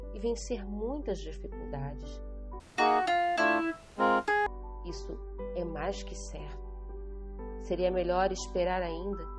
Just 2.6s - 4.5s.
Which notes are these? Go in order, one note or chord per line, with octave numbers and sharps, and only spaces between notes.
A#3 D#4 F#4 G#4
F4
A3 D4 E4 F4
G#3 C4 F4 A#4
G#4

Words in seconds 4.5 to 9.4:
Isso é mais que certo. Seria melhor esperar ainda